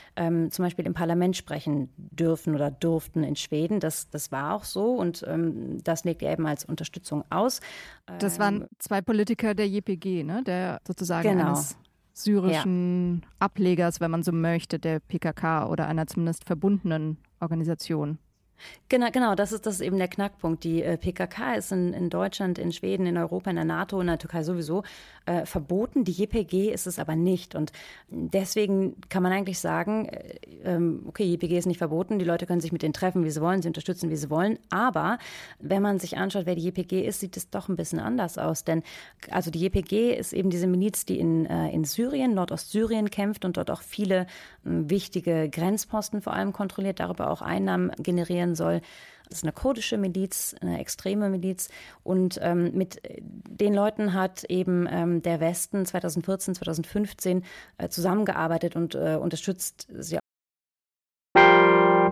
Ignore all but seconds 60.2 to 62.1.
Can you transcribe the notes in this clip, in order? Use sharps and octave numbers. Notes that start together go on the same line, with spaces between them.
F3 G3 G4 A#4 G5 C6